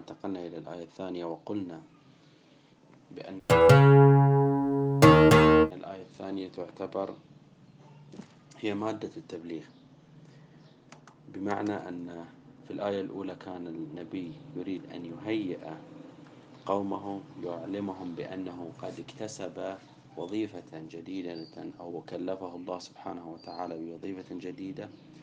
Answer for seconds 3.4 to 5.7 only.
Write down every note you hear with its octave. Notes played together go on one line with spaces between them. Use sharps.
E2 E3
C#3
D#2 D#3
D#2 D#3